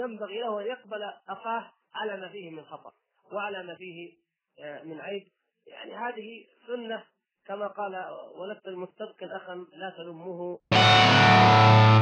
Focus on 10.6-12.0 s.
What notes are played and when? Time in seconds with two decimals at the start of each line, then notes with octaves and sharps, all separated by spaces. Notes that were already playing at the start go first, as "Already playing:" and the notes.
10.72 A2 F#5